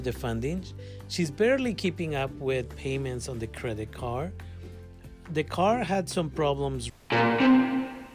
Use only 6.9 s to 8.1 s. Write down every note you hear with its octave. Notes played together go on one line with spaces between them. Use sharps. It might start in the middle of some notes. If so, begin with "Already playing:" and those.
A#2
C3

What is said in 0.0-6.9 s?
the funding. She's barely keeping up with payments on the credit card. The car had some problems